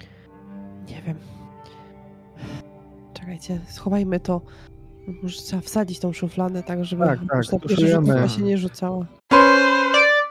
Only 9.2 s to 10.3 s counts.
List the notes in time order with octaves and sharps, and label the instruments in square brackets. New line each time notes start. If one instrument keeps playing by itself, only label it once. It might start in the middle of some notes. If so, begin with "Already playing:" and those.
[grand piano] C#4 B4 C6 [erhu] C5
[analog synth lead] D5